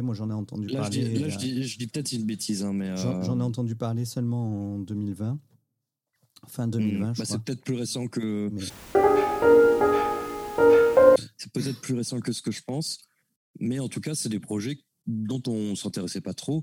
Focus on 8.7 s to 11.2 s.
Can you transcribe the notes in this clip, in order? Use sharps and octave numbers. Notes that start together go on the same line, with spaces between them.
G4
G#4
A#4
G#4
A#4
C5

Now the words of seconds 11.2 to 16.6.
C'est peut-être plus récent que ce que je pense. Mais en tout cas, c'est des projets dont on s'intéressait pas trop.